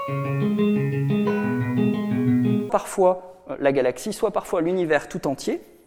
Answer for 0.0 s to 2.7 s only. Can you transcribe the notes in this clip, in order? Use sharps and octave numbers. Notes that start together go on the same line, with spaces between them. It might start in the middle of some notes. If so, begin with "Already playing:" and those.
Already playing: C#5
C#3
C#3
G#3
G#3
C#3
C#3
G#3
G#3 B4
B2
B2
G#3
G#3
B2
B2
G#3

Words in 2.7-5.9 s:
parfois euh, la galaxie, soit parfois l'univers tout entier,